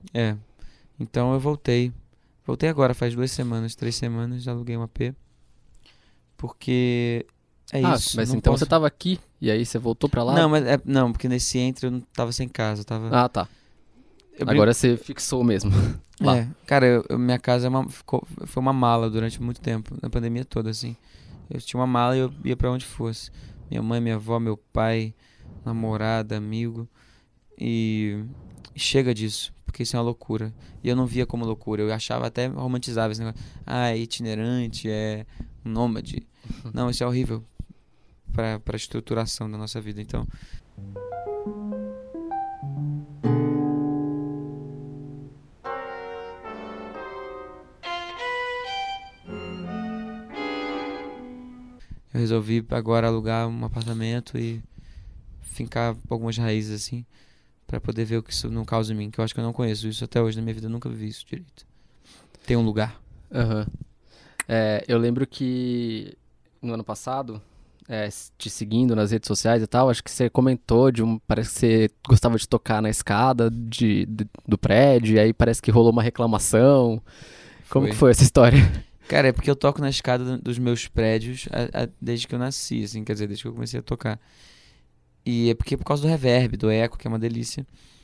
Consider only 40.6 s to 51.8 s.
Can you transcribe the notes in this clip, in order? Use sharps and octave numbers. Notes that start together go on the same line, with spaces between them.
G2
B4
F5
G#4
G#3
C5
E4
G5
C#3
D3
B2 D3 G#4 F#5
F#3 C4 A#4 F#5
G2 A3 A4
D#4 G4 C5
F4
B4
G5
F2 F3 F#3 G#3 F6
A3 D#5 F#5
C#4 D4 F4 G4 G#4 B4
B3